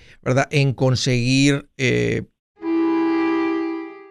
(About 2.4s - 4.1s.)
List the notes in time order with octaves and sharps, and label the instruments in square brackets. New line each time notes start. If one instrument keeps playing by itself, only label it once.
[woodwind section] E4 [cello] G4 G#4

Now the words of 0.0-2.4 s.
¿verdad?, en conseguir eh,